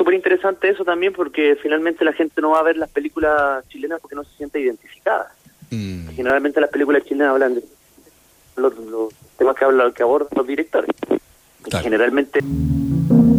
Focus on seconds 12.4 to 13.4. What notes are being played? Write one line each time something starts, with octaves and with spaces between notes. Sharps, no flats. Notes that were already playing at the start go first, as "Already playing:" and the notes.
Already playing: C#3
D#2
C#3
E3
E2 A#3 C4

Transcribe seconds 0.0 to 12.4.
súper interesante eso también porque finalmente la gente no va a ver las películas chilenas porque no se siente identificada. Mm. Generalmente las películas chilenas hablan de los, temas que, hablan, que abordan los directores. Generalmente